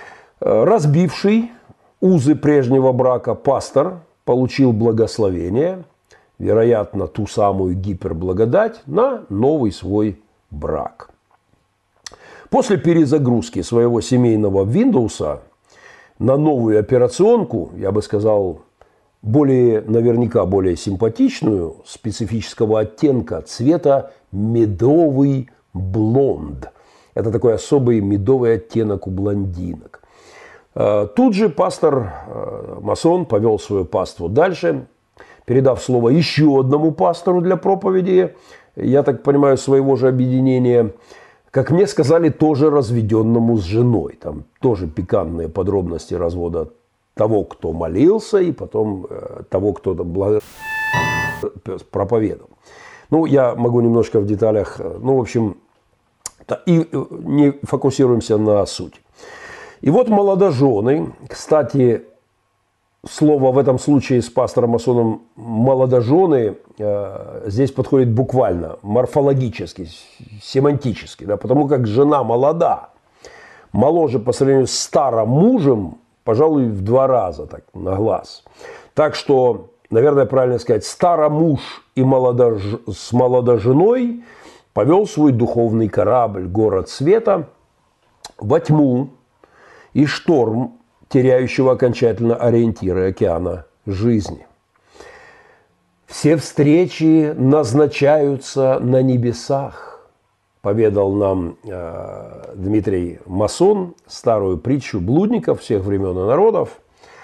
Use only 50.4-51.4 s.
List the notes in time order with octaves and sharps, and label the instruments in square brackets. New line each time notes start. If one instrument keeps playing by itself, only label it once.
[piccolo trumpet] A5
[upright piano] D#1 E2 [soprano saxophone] B5